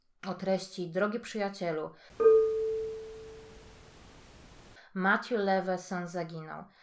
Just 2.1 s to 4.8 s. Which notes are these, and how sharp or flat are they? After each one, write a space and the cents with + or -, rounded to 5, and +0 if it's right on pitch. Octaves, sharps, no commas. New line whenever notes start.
A4 +5